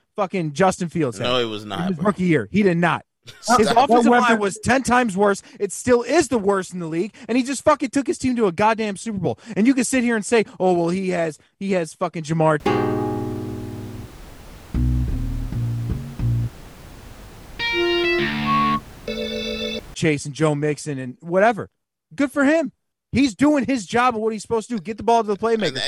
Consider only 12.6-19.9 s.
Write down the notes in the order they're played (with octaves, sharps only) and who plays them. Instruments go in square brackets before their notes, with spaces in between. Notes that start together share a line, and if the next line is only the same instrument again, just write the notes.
[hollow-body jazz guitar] G#2 B2 G#3 D#4 G4 G#4
[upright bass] B1
D#1 C4
A#1
C#3 A#3
A#1
[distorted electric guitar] A#4
[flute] F4
[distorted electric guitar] E5
D2
[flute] C#6
[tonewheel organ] A3 A4 B4 D5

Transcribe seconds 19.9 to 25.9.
Chase and Joe Mixon and whatever." Good for him. He's doing his job of what he's supposed to do. Get the ball to the playmaker.